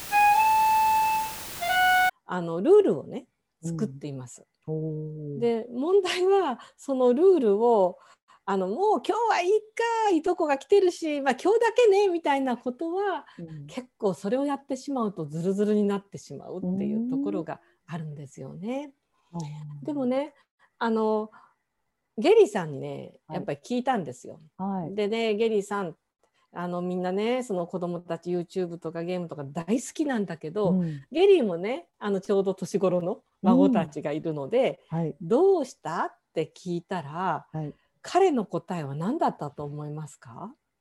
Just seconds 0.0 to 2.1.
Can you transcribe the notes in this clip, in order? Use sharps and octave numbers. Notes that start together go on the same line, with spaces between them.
G#5
A5
F5
F#5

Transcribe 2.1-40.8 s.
あのルールをね作っています。うん、で問題はそのルールをあのもう今日はいいかいとこが来てるし、まあ、今日だけねみたいなことは、結構それをやってしまうとズルズルになってしまうっていうところがあるんですよね。でもねあのゲリーさんにねやっぱり聞いたんですよ。はい、でねゲリーさん あのみんなねその子供たち YouTube とかゲームとか大好きなんだけど、うん、ゲリーもねあのちょうど年頃の孫たちがいるので、うん。はい、どうした？って聞いたら、はい、彼の答えは何だったと思いますか？